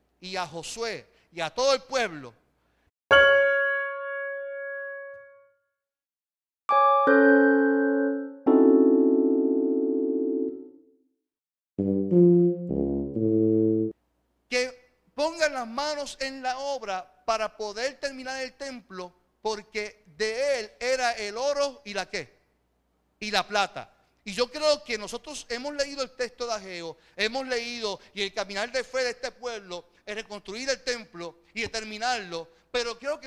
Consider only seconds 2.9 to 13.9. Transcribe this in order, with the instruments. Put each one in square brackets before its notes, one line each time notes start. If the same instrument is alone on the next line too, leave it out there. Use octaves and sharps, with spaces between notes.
[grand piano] C#5 F6 F#7
[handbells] C#5 G#5 D6
C#4 A4 C5 C#5 F#6 G6
[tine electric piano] C4 C#4 D#4 E4 F#4 A4
[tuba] G2
F3
C#2
A2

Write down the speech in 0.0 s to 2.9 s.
y a Josué y a todo el pueblo